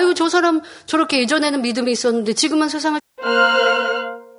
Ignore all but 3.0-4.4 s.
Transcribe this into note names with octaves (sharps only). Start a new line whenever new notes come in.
A#3 C5 F5 F6 F#6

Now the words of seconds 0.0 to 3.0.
아유 저 사람 저렇게 예전에는 믿음이 있었는데 지금은 세상을